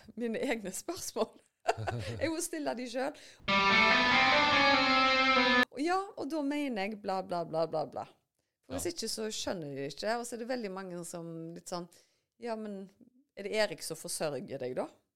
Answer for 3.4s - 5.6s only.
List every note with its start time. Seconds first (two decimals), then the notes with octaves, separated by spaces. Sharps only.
3.49 G3
3.70 A3
3.91 B3
4.11 C4
4.32 D4
4.53 C#4
4.74 C4
5.36 B3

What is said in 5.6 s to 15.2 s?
Ja, og da mener jeg bla, bla, bla, bla, bla. Hvis ikke så skjønner de det ikke. Og så er det veldig mange som litt sånn Ja, men er det Erik som forsørger deg, da?